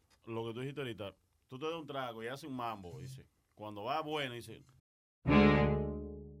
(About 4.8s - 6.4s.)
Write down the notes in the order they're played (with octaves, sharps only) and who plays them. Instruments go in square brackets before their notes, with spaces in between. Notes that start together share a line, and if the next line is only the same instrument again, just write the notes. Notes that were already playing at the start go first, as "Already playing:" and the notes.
[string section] D2 D3 G#3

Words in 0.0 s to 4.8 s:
lo que tú dijiste ahorita, tú te das un trago y haces un mambo, dice. Cuando va bueno, dice,